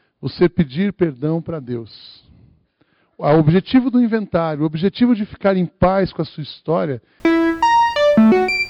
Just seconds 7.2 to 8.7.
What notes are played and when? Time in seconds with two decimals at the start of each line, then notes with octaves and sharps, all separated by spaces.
7.25 E4
7.62 A#5
7.96 D5
8.17 A3
8.32 F#4
8.48 D7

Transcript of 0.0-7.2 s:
você pedir perdão para Deus. O objetivo do inventário, o objetivo de ficar em paz com a sua história,